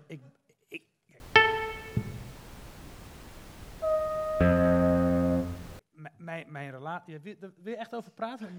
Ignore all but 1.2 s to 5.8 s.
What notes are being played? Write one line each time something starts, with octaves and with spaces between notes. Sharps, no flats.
A4
D#5
F2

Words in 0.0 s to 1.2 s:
Ik, ik,